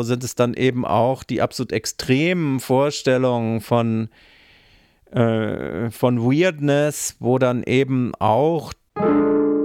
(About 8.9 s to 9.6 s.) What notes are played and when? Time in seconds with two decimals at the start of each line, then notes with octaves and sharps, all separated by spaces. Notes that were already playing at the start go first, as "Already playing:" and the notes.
8.96 G#4
8.99 G#3
9.02 A4
9.05 F4
9.07 D4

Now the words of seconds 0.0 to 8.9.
sind es dann eben auch die absolut extremen Vorstellungen von, äh, von Weirdness, wo dann eben auch